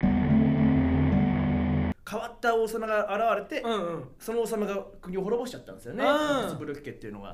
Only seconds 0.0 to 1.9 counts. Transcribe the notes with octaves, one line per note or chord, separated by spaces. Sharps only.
E2 G3 B3
D3
A3 C4
D3
E2 A3 C4
E2
D3
D3 G3 B3
E2
E2
D3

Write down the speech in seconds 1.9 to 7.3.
変わった王様が現れて、その王様が国を滅ぼしちゃったんですよね。うんハプスブルク家っていうのが。